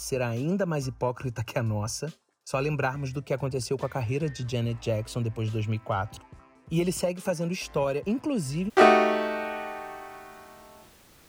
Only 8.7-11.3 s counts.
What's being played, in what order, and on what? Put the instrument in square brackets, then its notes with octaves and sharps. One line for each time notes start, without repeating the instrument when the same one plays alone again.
[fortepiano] A3 D#4 F#4 G4